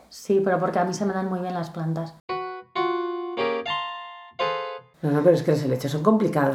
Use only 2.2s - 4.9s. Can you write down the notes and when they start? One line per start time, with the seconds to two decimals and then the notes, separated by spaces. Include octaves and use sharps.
2.29 F#4 B4
2.76 F4 F#4 F#5
3.37 A#3 C#4 G4 G#4 A#4
3.66 F5 A5 A#5 C6
4.39 G#4 A4 B4 C5 F5